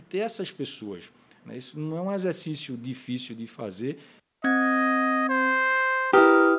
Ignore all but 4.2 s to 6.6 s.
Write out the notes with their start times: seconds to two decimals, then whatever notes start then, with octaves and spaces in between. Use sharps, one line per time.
4.44 C4 D#5 G#6
5.29 C5
6.13 E4 G4 A#4 B4 D#6 F6